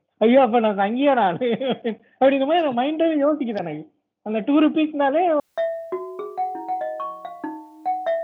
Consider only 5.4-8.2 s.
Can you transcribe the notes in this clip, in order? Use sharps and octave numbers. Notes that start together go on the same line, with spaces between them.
E5
F#4
G#4
F#5
E4
F#5
D#5
C#6
F5
D#4
F#5
E5